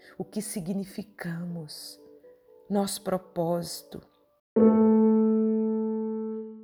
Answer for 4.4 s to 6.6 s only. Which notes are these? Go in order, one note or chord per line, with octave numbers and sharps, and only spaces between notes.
A3 A4